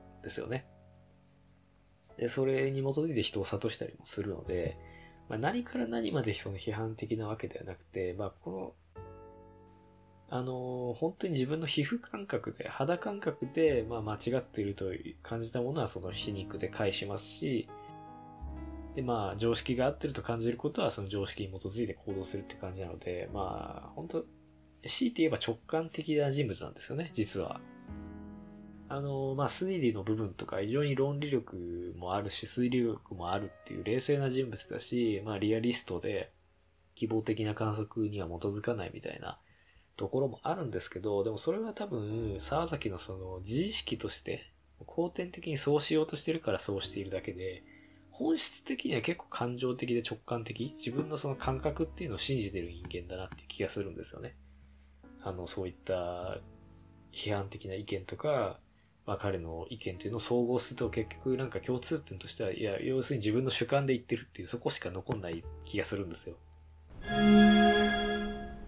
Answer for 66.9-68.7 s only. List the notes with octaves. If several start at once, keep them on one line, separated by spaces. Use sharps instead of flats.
C#2 G#3 F5 G#6